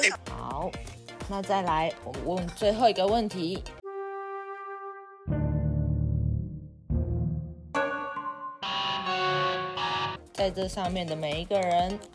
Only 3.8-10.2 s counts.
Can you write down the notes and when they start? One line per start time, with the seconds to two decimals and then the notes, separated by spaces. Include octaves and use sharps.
3.84 G4
5.28 D1 D2 D#3 D4
6.90 D#2 A#2 F3
7.75 D4 C#5 C#6 F#6
8.16 C6
8.63 F#3 G3
9.06 F3 F#4 C#5
9.77 E3 F#3 A#5